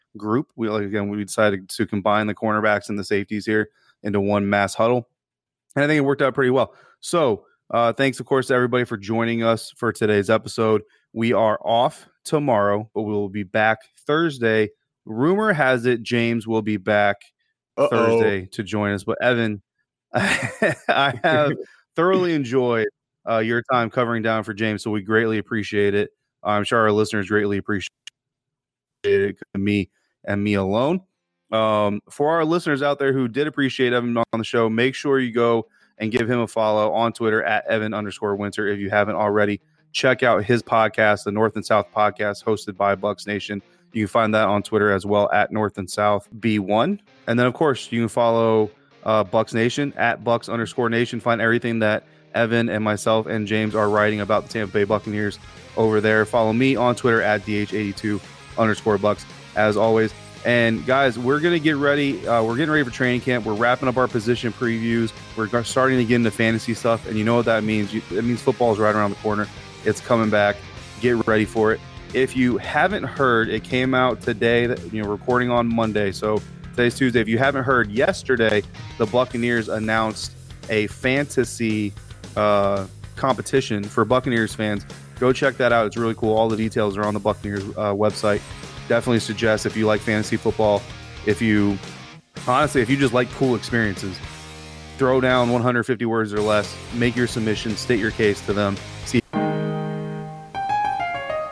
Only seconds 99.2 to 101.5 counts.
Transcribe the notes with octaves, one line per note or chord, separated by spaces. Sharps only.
D#3 G#3 D#4 G5
G5
G#5
G5
F5
C#5
D#5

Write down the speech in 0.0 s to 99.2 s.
group. We like again we decided to combine the cornerbacks and the safeties here into one mass huddle, and I think it worked out pretty well. So uh, thanks of course to everybody for joining us for today's episode. We are off tomorrow, but we will be back Thursday. Rumor has it James will be back Uh-oh. Thursday to join us, but Evan I have thoroughly enjoyed uh, your time covering down for James, so we greatly appreciate it. I'm sure our listeners greatly appreciate it. Me and me alone. Um, for our listeners out there who did appreciate Evan on the show, make sure you go and give him a follow on Twitter at Evan underscore Winter if you haven't already. Check out his podcast, the North and South podcast, hosted by Bucs Nation. You can find that on Twitter as well at North and South B1. And then, of course, you can follow uh, Bucs Nation at Bucs underscore Nation. Find everything that Evan and myself and James are writing about the Tampa Bay Buccaneers over there. Follow me on Twitter at DH82 underscore Bucs as always. And guys, we're gonna get ready. Uh, we're getting ready for training camp. We're wrapping up our position previews. We're starting to get into fantasy stuff, and you know what that means? It means football is right around the corner. It's coming back. Get ready for it. If you haven't heard, it came out today. That you know, recording on Monday. So Today's Tuesday. If you haven't heard, yesterday the Buccaneers announced a fantasy uh, competition for Buccaneers fans. Go check that out. It's really cool. All the details are on the Buccaneers uh, website. Definitely suggest if you like fantasy football, if you honestly, if you just like cool experiences, throw down 150 words or less, make your submission, state your case to them, see